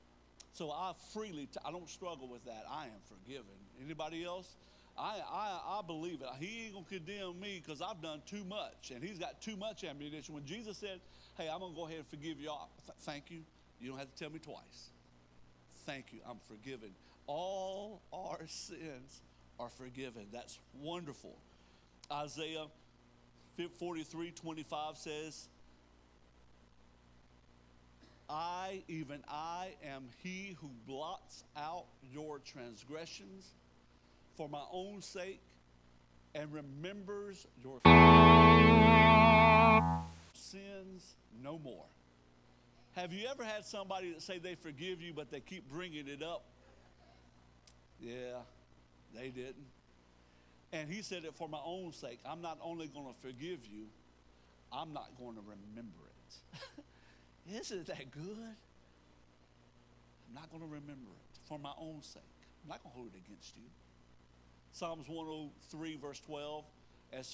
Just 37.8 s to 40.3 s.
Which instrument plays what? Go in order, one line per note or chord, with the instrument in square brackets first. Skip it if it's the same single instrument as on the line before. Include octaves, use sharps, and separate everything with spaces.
[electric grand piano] E2 [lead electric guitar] A3